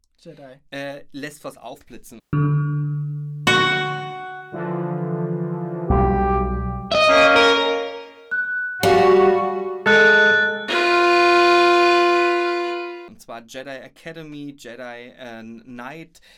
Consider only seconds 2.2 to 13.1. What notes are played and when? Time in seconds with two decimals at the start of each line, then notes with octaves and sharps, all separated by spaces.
2.33 D3
3.47 F#4
4.52 D3 E3 F3
5.89 B1 G3 G4
6.92 D#5 E5
7.08 A#3 C#4
7.36 A#4
8.31 F#6
8.83 G3 F#4 D5 F5 G#5
9.86 G#3 A4 F#6 A6
10.68 F4 B4